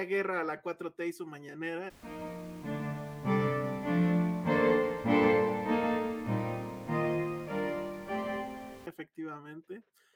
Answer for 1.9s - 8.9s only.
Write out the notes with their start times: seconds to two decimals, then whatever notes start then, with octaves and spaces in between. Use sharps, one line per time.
2.02 F3 A#3 D#4
2.62 D3 A3 D4
3.23 C3 G3 D4 A4 D5
3.83 F3 A3 D4
4.44 D#3 A#3 D4 A4 C5
5.04 A#2 G3 D4 A4 C5
5.65 A#3 D#4 A4
6.25 A#2 G3 C4 D#4
6.86 D#3 A#3 F4 C5 D#5
7.46 G3 D4 F4 A#4 D5
8.07 A3 C4 G4 D5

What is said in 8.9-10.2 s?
efectivamente.